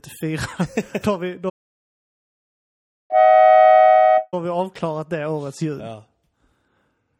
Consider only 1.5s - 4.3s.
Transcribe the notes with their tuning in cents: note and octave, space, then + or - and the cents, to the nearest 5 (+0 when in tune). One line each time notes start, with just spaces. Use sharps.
D#5 +25 F#5 +10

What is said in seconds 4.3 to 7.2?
har vi avklarat det årets jul. Ja. Ja.